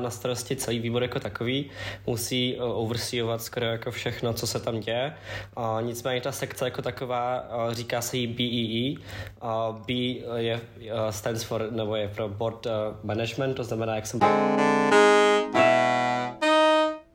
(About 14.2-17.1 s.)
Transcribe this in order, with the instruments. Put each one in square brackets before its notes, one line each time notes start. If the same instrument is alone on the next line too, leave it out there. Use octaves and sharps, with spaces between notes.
[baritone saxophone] D3 [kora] G#3 C4 G#4
[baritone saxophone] D3
[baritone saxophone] G#3 [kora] D#4
[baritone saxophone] B2 [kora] E4 C#5 E5
[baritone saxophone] D#4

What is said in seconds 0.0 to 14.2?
na starosti celý výbor jako takový. Musí uh, overseeovat skoro jako všechno, co se tam děje. A nicméně ta sekce jako taková, uh, říká se jí BEE. A B je, uh, stands for, nebo je pro board management, to znamená, jak jsem